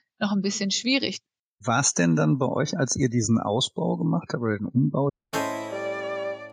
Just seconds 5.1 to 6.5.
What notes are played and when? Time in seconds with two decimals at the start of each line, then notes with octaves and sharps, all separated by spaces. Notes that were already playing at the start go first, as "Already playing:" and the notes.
5.33 A2 C#4 E4 A4 C5 D#5 E5
5.72 G3 D5